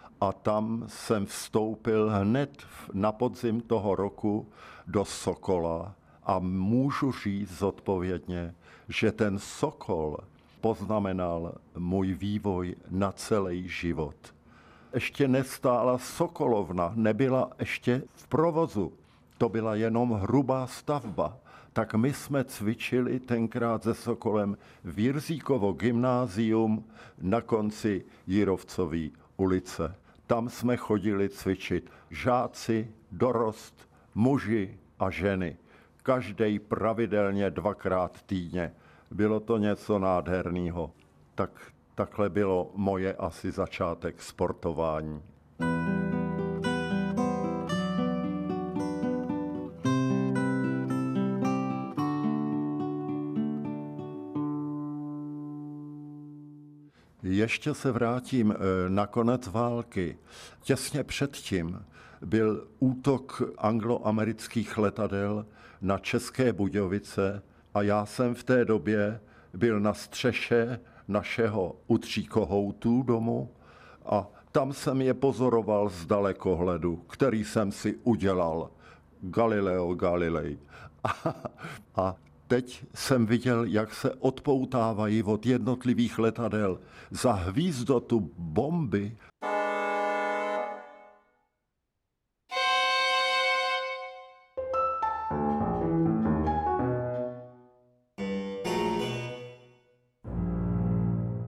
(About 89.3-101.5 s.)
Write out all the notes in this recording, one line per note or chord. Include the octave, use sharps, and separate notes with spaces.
G#3 B3 D4 A4
C5 F#5
C5
E6
A5
D2
A#1
E3
A2
D#2
G#5
F#4
B2
G2
A#1 F#3 A3 G#4 A#5
B2 B4
A#1 G2